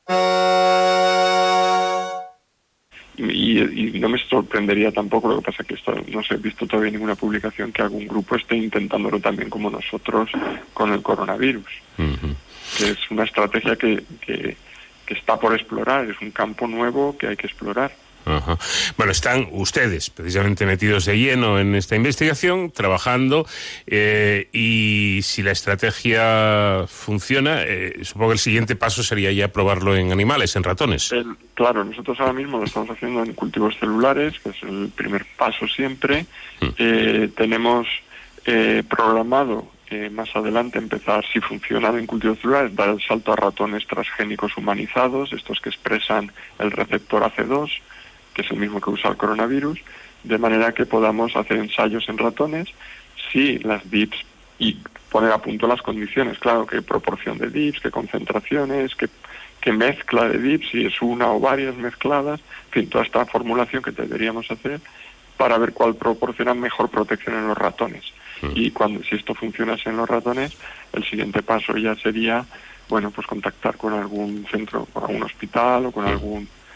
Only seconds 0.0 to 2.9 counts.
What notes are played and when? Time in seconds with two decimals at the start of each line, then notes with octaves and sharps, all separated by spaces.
0.09 F#3 A#4 C#5 F#5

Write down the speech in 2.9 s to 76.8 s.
y, no me sorprendería tampoco, lo que pasa que esto no se ha visto todavía ninguna publicación que algún grupo esté intentándolo también como nosotros con el coronavirus. Que es una estrategia que, que, que está por explorar, es un campo nuevo que hay que explorar. Bueno, están ustedes precisamente metidos de lleno en esta investigación, trabajando, eh, y si la estrategia funciona, eh, supongo que el siguiente paso sería ya probarlo en animales, en ratones. claro, nosotros ahora mismo lo estamos haciendo en cultivos celulares, que es el primer paso siempre. Mm. Eh, tenemos programado más adelante empezar, si funciona en cultivos celulares, dar el salto a ratones transgénicos humanizados, estos que expresan el receptor AC2 que es el mismo que usa el coronavirus, de manera que podamos hacer ensayos en ratones si las DIPs y poner a punto las condiciones, claro, qué proporción de DIPs, qué concentraciones, qué, qué mezcla de DIPs, si es una o varias mezcladas, en fin, toda esta formulación que deberíamos hacer para ver cuál proporciona mejor protección en los ratones. Y cuando si esto funcionase en los ratones, el siguiente paso ya sería, bueno, pues contactar con algún centro, con algún hospital o con algún